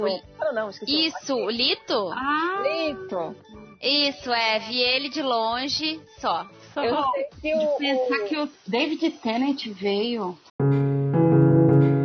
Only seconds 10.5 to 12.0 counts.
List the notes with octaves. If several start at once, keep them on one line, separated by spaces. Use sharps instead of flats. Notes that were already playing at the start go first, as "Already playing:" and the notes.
C#3
E3
C#3
E3
C#3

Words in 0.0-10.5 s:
o- Mexicano não, esqueci. Isso, o Lito? Ah, Isso. Isso, é, vi ele de longe só. Eu sei que o, pensar que o David Tennant veio.